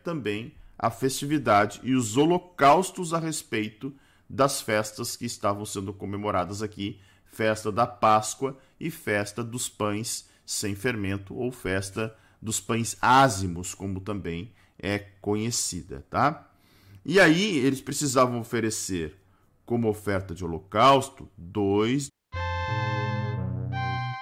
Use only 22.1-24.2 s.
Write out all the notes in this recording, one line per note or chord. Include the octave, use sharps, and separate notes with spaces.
F2 C5 A5
G#2 B2
F#2
G5 C6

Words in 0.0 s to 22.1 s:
também a festividade e os holocaustos a respeito das festas que estavam sendo comemoradas aqui, festa da Páscoa e festa dos pães sem fermento ou festa dos pães ázimos, como também é conhecida, tá? E aí eles precisavam oferecer como oferta de holocausto, dois